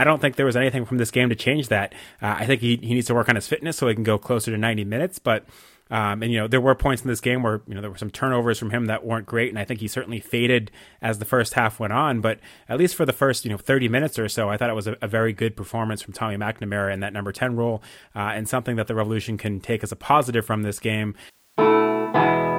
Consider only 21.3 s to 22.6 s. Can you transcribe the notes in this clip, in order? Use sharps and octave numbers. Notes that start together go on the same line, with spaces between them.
B2 A3 E4
E2 B2 G#3 B3 E4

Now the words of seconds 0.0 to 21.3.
don't think there was anything from this game to change that. Uh, I think he he needs to work on his fitness so he can go closer to ninety minutes, but. Um, and you know there were points in this game where you know there were some turnovers from him that weren't great, and I think he certainly faded as the first half went on. But at least for the first you know 30 minutes or so, I thought it was a, a very good performance from Tommy McNamara in that number 10 role, uh, and something that the Revolution can take as a positive from this game,